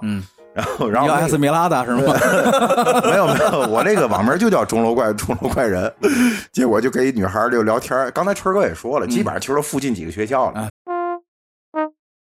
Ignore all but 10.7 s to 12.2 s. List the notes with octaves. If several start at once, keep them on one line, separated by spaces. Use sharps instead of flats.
F4
D#4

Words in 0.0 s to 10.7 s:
嗯。然后，然后。艾斯米拉达是吗？没有没有，我那个网名就叫钟楼怪钟楼怪人。结果就跟一女孩就聊天。刚才春哥也说了，基本上去了附近几个学校了。